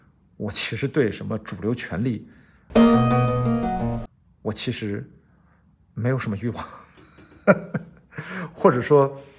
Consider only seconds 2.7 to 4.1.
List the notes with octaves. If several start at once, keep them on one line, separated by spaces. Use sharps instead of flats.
A#3 D#5
B2
B2
B2
A#3
F#3
A#2